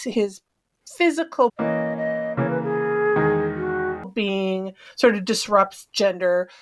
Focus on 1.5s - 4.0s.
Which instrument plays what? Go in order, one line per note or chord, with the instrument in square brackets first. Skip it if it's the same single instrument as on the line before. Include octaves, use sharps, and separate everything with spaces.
[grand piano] E3 A#3 C#4 [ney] D#5
[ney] D#5
[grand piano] C#3 E3 A#3 [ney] C#5
[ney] B4
G#4
[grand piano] E2 D#3 G#3 D#4
[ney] F#4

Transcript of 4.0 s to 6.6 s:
being sort of disrupts gender,